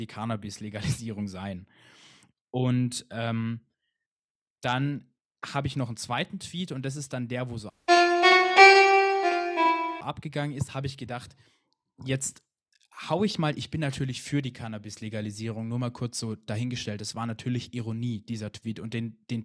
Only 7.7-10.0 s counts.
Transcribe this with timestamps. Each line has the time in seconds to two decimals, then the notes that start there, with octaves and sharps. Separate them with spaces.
7.88 F4
8.23 F#4
8.56 G4
9.23 F4
9.57 E4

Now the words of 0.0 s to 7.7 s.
die Cannabis-Legalisierung sein. Und ähm, dann habe ich noch einen zweiten Tweet und das ist dann der, wo so